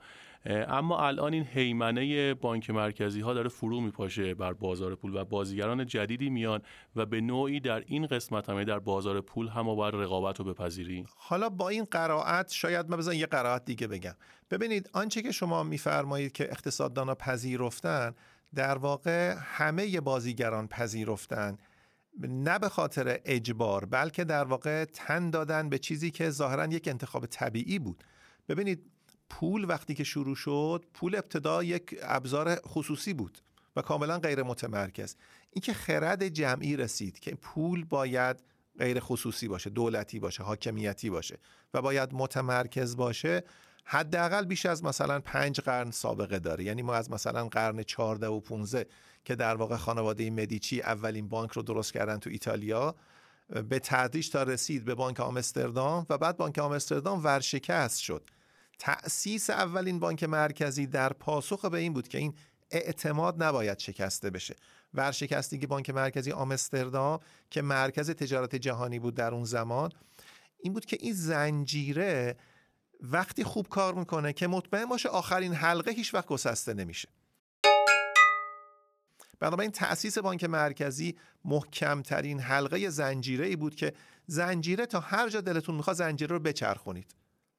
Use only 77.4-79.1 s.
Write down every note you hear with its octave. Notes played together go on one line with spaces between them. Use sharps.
G#4 D5 G#5 C#7
F6 G#6 C#7 D#7 F7
D#6 B6 D#7